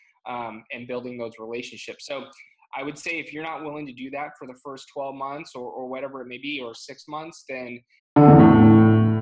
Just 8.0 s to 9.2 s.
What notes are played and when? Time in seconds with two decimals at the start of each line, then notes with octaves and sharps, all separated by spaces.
8.16 D3
8.28 E2
8.39 A2